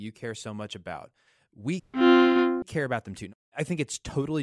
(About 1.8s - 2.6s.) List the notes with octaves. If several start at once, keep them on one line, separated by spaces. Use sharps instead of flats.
C4 F4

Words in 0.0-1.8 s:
you care so much about, we